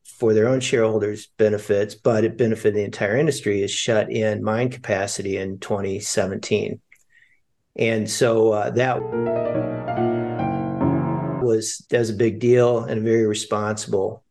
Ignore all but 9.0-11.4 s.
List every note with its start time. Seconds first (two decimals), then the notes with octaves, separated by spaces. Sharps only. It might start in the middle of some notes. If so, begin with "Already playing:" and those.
Already playing: B1 G#4 A4
9.12 A#2 A#4
9.26 E5
9.36 D#5
9.45 D5
9.54 B1 C#5
9.88 F5
9.96 A#2 F#5
10.39 F#1 G5
10.81 F#2 C#3 E3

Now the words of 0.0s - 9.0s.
for their own shareholders' benefits, but it benefited the entire industry, is shut in mine capacity in 2017. And so uh, that